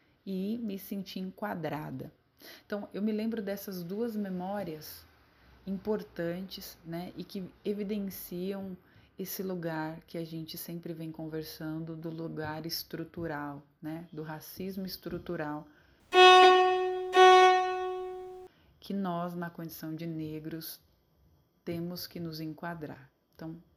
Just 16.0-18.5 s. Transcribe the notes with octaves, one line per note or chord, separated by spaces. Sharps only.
F#4
F#4